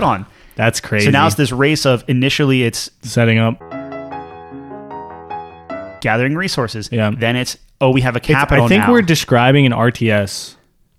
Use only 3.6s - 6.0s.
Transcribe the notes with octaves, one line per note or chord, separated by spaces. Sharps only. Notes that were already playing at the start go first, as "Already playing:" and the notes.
Already playing: E2
C#3 E5
E2 E5
E2 G#5
E2
C#3
G#3
E2 A#5
E2
E2 G#5
E2
G2 E5